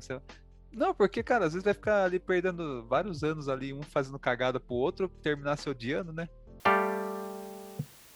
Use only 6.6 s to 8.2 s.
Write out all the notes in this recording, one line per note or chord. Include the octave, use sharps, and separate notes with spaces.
G3 A3 G4 A4 F5